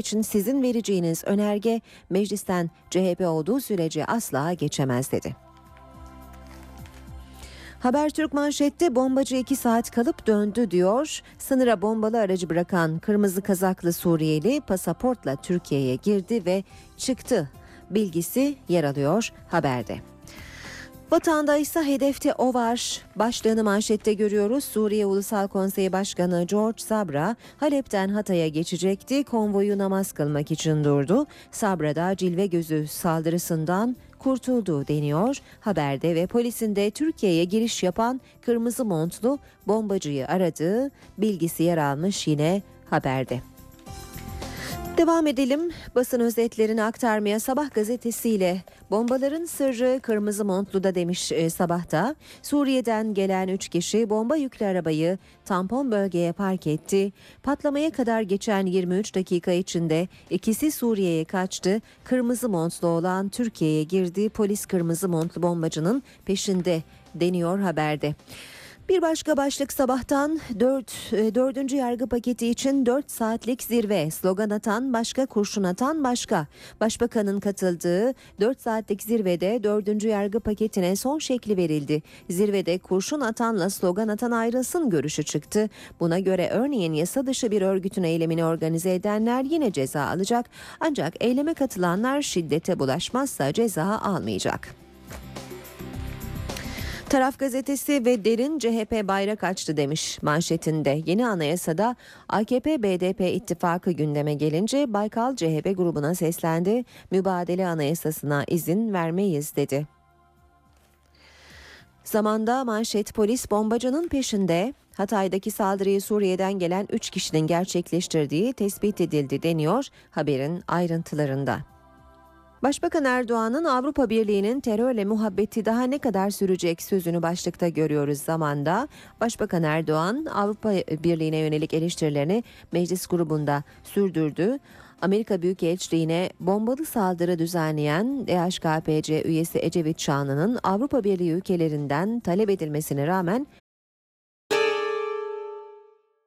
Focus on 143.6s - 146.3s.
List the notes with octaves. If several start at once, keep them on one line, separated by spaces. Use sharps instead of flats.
G#4 A4 D5